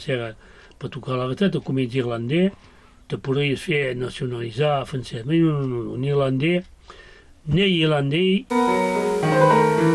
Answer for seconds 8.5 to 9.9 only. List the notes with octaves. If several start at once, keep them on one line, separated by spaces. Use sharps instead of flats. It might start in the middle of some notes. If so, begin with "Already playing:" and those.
Already playing: B3 A#4
F#3
G#3
D#3
C5
B4
A3 A#4
E3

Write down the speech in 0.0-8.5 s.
ser, per tocar la retreta com és irlandès te podries fer nacionalitzar francès no, no, no, no, un irlandès ne irlandès